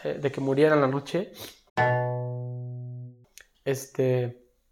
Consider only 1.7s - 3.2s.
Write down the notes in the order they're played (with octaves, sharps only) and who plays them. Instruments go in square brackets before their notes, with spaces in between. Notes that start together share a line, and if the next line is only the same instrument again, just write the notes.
[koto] B2